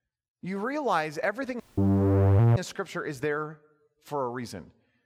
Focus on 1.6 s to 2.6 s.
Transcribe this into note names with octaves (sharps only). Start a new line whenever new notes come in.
G2
A#2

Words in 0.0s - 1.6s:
You realize everything